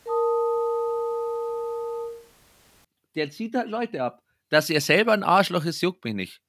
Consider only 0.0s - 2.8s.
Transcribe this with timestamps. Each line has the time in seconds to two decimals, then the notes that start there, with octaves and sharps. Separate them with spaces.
0.06 A#4 A5 D#6